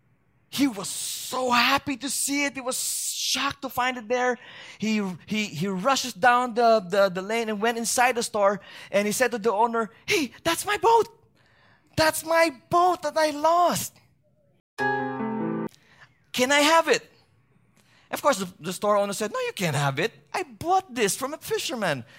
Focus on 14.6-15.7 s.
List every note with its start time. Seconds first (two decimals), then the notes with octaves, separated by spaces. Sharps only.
14.79 C3 G#4
14.99 C4
15.19 A3
15.40 E3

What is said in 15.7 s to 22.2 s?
Can I have it? Of course, the, the, store owner said, No, you can't have it. I bought this from a fisherman.